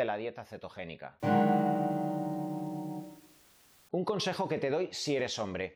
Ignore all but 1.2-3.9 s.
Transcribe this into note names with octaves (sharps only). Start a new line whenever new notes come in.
D3 D#3 F#3 G#3 D4 E4